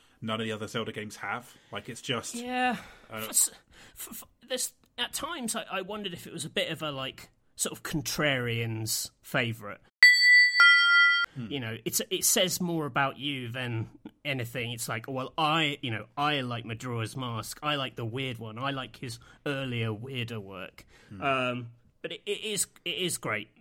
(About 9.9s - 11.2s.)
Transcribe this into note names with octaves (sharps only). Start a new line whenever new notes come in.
B6
F6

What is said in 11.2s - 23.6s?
Hmm. You know, it's it says more about you than anything. It's like, well, I, you know, I like Majora's Mask. I like the weird one. I like his earlier weirder work. Hmm. Um, but it, it is it is great.